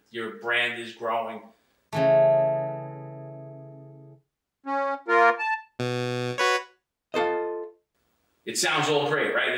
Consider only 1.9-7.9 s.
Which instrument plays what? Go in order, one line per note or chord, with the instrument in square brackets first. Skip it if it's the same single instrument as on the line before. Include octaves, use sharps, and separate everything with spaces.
[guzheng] C#3 E3 A3
[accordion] C#4
A#3 F4 A#4
A5
[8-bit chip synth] B2
F#4 B4 C#5
[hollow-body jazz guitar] F4 A4 C5 D#5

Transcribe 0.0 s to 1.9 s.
Your brand is growing.